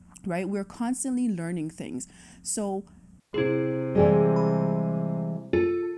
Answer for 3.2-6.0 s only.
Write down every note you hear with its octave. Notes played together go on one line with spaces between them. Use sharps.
C3 E4 G#4
E3 G3 G#3
B5
F4 A4